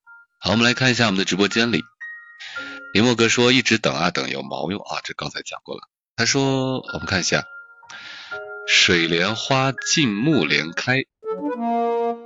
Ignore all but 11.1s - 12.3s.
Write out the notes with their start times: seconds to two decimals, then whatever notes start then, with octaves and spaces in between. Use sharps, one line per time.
11.25 A4
11.33 F#3
11.40 D4
11.48 B4
11.55 A#3